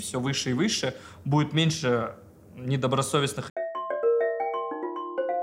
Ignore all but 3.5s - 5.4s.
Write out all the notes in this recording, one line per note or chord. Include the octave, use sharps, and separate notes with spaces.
E5
C6
D5
A#4
E5
G5
C6
D#4
F4
C6
C5
F5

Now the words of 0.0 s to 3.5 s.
все выше и выше. Будет меньше недобросовестных